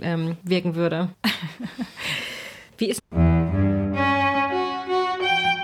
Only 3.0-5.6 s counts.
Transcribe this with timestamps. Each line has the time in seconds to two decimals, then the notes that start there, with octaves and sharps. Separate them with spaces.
3.13 E2
3.51 G2
3.95 C#4
4.50 F#4
4.89 F#4
5.22 G5